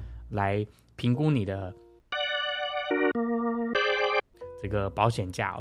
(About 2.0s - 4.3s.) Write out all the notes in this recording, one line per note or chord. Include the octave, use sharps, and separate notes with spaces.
D5 F#5
D4 F#4 A#4
A#3
G#4 C5 D5 G5 D6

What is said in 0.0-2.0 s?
来评估你的